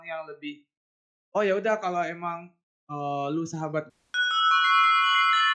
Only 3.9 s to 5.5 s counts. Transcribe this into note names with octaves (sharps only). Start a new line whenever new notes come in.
F#6
E6
C#6
C7
C7
F#7
C7
A6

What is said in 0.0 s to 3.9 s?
yang lebih oh ya udah kalau emang uh, lu sahabat